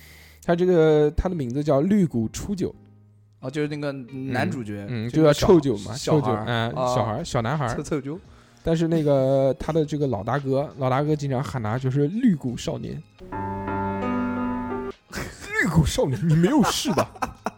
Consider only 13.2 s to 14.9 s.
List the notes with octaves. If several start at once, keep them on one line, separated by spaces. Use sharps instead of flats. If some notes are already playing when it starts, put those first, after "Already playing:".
Already playing: F#3
G2
G2
B3
B3
G4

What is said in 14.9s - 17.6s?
绿谷少年，你没有事吧？